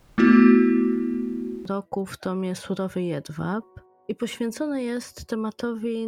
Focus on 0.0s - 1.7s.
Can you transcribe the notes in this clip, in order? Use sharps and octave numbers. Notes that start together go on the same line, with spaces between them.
A3 B3 E4 F#4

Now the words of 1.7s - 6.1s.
roku w tomie Surowy Jedwab i poświęcony jest tematowi